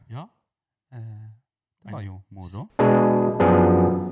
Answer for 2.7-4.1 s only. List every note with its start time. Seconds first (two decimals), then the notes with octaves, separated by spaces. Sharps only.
2.79 B2 G#3 D4 G#4
3.40 F#2 F3 B3 D4 G#4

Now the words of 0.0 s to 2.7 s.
Ja. Eh, det var jo moro.